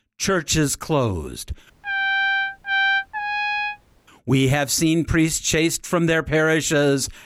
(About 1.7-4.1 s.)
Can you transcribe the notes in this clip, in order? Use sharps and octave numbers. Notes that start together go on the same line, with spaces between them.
G5
G5
G#5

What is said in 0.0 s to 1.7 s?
churches closed.